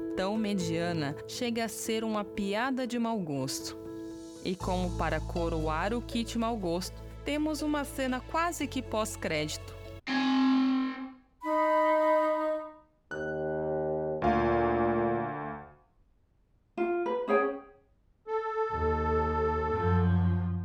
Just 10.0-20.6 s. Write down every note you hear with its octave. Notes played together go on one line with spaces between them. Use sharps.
C4 G#5
D#4 B5
D#2 F#6
D2 A#2 F5
F4
B4
C#4 G#4 C#5 G5
A4
D#2
F#2 F3